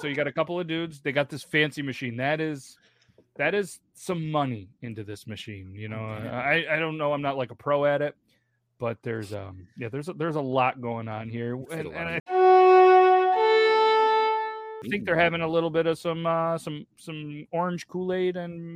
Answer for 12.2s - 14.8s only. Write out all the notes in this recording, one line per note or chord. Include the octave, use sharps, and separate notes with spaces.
F#4
A4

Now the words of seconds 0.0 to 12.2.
So you got a couple of dudes. They got this fancy machine. That is that is some money into this machine. You know, I I don't know. I'm not like a pro at it, but there's um yeah there's a, there's a lot going on here, and, and I